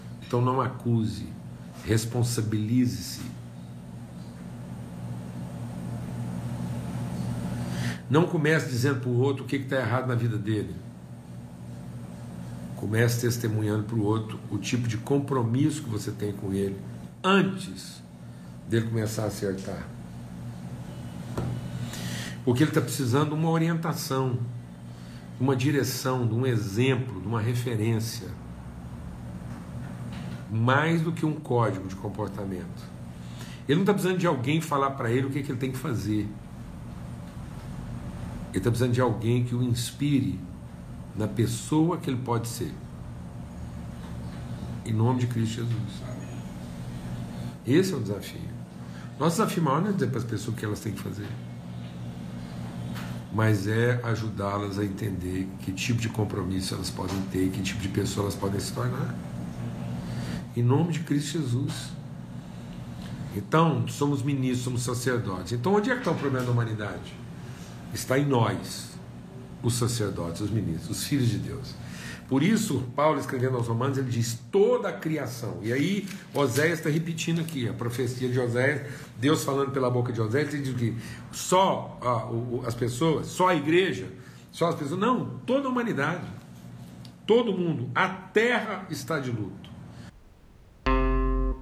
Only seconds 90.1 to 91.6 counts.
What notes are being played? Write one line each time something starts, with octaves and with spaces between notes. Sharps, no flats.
F#1 C3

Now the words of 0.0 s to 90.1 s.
Então não acuse, responsabilize-se Não comece dizendo para o outro o que está errado na vida dele. Comece testemunhando para o outro o tipo de compromisso que você tem com ele antes dele começar a acertar. Porque ele está precisando de uma orientação, de uma direção, de um exemplo, de uma referência. Mais do que um código de comportamento. Ele não está precisando de alguém falar para ele o que, que ele tem que fazer. Ele está precisando de alguém que o inspire na pessoa que ele pode ser. Em nome de Cristo Jesus. Esse é o desafio. Nosso desafio maior não é dizer para as pessoas o que elas têm que fazer, mas é ajudá-las a entender que tipo de compromisso elas podem ter, que tipo de pessoa elas podem se tornar. Em nome de Cristo Jesus. Então, somos ministros, somos sacerdotes. Então, onde é que está o problema da humanidade? Está em nós, os sacerdotes, os ministros, os filhos de Deus. Por isso, Paulo escrevendo aos Romanos, ele diz toda a criação. E aí, Oséias está repetindo aqui a profecia de Oséias, Deus falando pela boca de Oséias, ele diz que só as pessoas, só a igreja, só as pessoas, não, toda a humanidade, todo mundo, a terra está de luto,